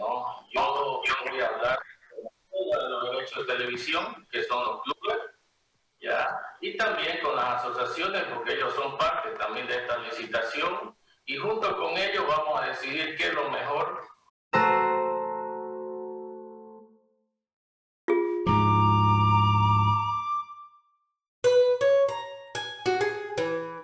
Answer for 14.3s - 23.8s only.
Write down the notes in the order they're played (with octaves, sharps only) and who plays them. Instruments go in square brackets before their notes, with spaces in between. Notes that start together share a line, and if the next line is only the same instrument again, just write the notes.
[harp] A3 F#4 C5 A#5 E6
[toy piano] F4 G#4
[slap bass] D2 G#2 F3 [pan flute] A#5 [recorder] D6
[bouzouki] B4
C#5
A#5
G#5
F#4
G#4
E3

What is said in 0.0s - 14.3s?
¿no? Yo, yo voy a hablar de los derechos de televisión, que son los clubes. Y también con las asociaciones, porque ellos son parte también de esta licitación, y junto con ellos vamos a decidir qué es lo mejor